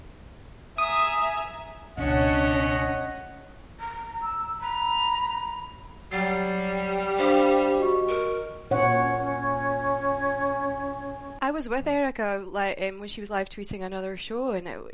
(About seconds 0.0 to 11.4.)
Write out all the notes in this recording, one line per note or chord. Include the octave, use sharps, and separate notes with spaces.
E5 G#5 A#5 D#6
C#2 B2 C#4 D4 C#5 D#5 F#5
A#5
E6
A#5 B5
F#3 G3 F#5 A6 C7
D4 G4 C5 F5
F#4 D#5 C#6
A#4
A#2 C#4 C#5 F#5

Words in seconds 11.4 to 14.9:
I was with Erica like um, when she was live tweeting another show, and it,